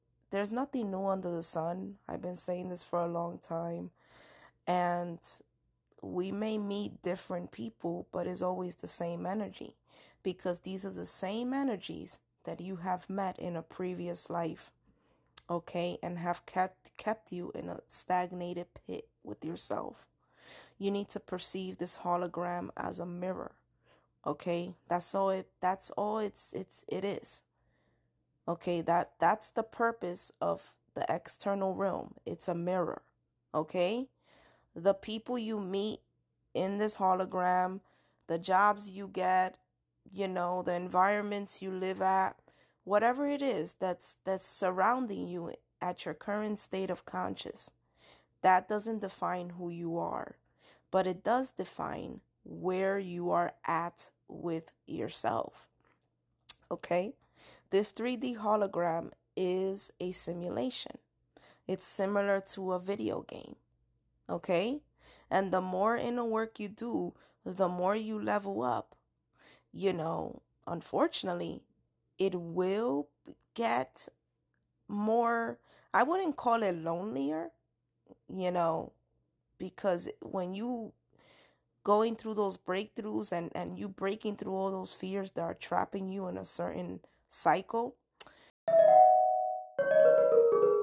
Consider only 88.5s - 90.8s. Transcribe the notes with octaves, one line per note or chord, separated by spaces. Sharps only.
E5
D#5
F#5
C#5
D#5
C#5
B4
B4
A#4
G#4
B4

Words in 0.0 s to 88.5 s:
there's nothing new under the sun. I've been saying this for a long time. And we may meet different people, but it's always the same energy because these are the same energies that you have met in a previous life okay, and have kept kept you in a stagnated pit with yourself. You need to perceive this hologram as a mirror. Okay? That's all it that's all it's it's it is. Okay, that that's the purpose of the external realm. It's a mirror. Okay? The people you meet in this hologram, the jobs you get, you know, the environments you live at, whatever it is that's that's surrounding you at your current state of conscious that doesn't define who you are but it does define where you are at with yourself. Okay? This 3d hologram is a simulation. It's similar to a video game okay and the more inner work you do the more you level up you know unfortunately it will get more, I wouldn't call it lonelier, you know, because when you going through those breakthroughs and, and you breaking through all those fears that are trapping you in a certain cycle,